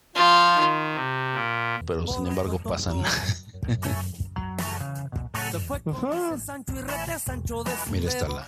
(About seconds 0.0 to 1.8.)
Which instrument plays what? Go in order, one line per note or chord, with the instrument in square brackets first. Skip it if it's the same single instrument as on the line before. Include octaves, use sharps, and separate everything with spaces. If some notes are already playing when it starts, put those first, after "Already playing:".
[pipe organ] F3 [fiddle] F4
[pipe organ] D#3
C3
A#2